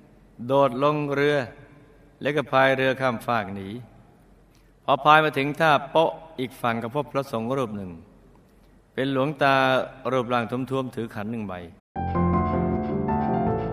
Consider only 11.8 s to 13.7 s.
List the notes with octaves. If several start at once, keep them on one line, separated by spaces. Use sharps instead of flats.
F1 G5
F2 F3 C6
D2 C6
C3 F3
D2
D3 G3
D2 A5
G5
C3 F3
F5
A1 A4